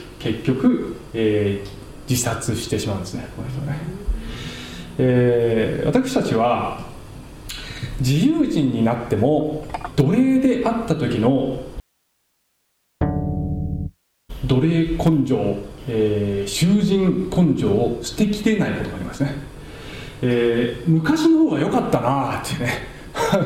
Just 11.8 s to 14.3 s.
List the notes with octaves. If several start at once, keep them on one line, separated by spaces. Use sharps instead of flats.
D#1 F#2 D3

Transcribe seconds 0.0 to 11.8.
結局、えー自殺してしまうんですね。この人ね、えー私たちは自由人になっても奴隷であった時の